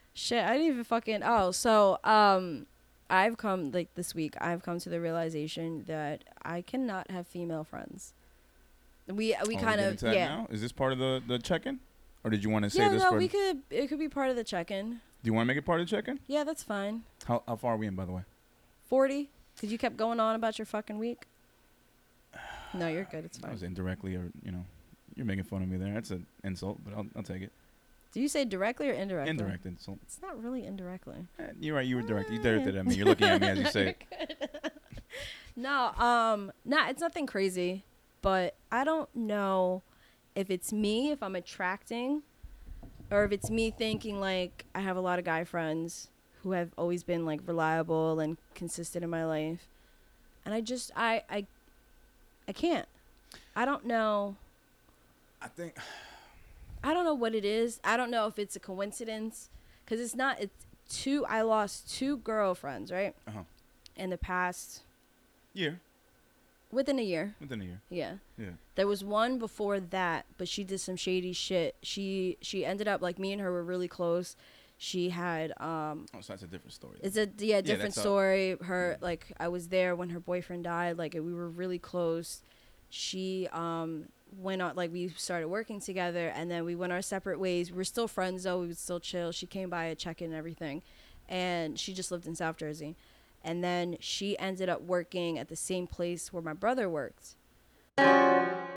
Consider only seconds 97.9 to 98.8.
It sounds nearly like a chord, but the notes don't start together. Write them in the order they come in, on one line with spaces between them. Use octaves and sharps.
C#4 G3 F3 F#4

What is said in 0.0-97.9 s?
Shit, I didn't even fucking. Oh, so um, I've come like this week. I've come to the realization that I cannot have female friends. We we Oh, kind of yeah Now? Is this part of the the check-in, or did you want to say yeah this no we could it could be part of the check-in. Do you want to make it part of the check-in? Yeah, that's fine. How how far are we in, by the way? Forty, because you kept going on about your fucking week. No, you're good. It's fine. was indirectly, or you know, you're making fun of me there. That's an insult, but I'll, I'll take it. Do you say directly or indirectly? Indirect insult. It's not really indirectly. Eh, You're right. You were direct. You directed at me. You're looking at me as you say it. No, um, nah, it's nothing crazy, but I don't know if it's me, if I'm attracting, or if it's me thinking like I have a lot of guy friends who have always been like reliable and consistent in my life, and I just I I I can't. I don't know. I think I don't know what it is. I don't know if it's a coincidence because it's not. It's two. I lost two girlfriends right Uh-huh. in the past year within a year. within a year. Yeah. Yeah. There was one before that, but she did some shady shit. She she ended up like me and her were really close. She had um Oh, so that's a different story. it's a yeah, different a- story. Her like I was there when her boyfriend died. Like we were really close. She um went on like we started working together and then we went our separate ways. We're still friends though. We would still chill. She came by a check in and everything. And she just lived in South Jersey. And then she ended up working at the same place where my brother worked.